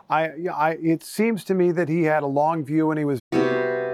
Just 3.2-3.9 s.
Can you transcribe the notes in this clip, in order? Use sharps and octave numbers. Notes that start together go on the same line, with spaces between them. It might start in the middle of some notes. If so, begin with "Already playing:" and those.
C3 G3 B3 F#4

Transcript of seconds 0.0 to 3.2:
I, I, it seems to me that he had a long view and he was